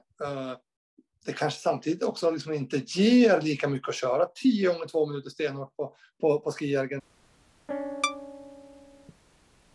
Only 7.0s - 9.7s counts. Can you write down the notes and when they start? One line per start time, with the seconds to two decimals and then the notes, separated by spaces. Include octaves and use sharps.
7.69 C#4 D4
8.04 D6